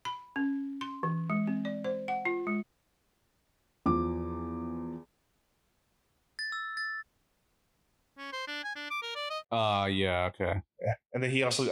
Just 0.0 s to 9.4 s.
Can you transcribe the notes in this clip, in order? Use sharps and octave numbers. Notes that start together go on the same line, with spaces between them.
B5
C#4
C6
E3
G#3
C4
D5
C5
F#5
F4
G#3
E2 F3 D6
A6
E6
A6
C#4
C5
D4
G#5
D4
D6
A#4
D5
D#5